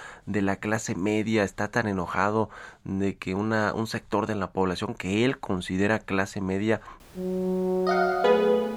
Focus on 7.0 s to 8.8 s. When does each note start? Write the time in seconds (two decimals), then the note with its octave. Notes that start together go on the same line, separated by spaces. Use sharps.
7.17 F#3
7.87 D#5 F5 F#5
8.24 A3 B3 G#4 B4